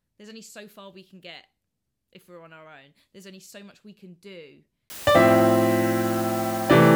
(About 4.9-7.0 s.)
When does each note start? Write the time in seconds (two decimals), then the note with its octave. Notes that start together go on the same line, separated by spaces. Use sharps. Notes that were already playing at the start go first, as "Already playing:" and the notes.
5.07 D5
5.15 A2 F3 C4 E5
6.70 C3 E3 A3 D5